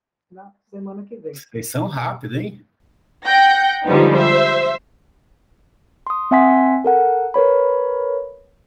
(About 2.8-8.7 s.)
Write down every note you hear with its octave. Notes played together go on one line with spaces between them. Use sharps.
F#5 G5 G6 A#6
D3 F3 G3 G#3 B3 D#4
C5 E5
C6 D#6
C4 E5 F#5 G#5 C6 B6
A4 A#4 F#5
A#4 B4 C#5 B5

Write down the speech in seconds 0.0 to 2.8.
na semana que vem. Vocês são rápidos, hein?